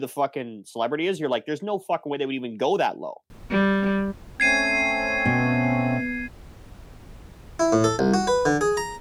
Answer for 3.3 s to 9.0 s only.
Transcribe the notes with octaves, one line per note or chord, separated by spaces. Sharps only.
G3
A3 C4 C#4 G#6 C7 D#7
B2
E4
A2
A4
C2
F#4
B4
D3
G#4
A#5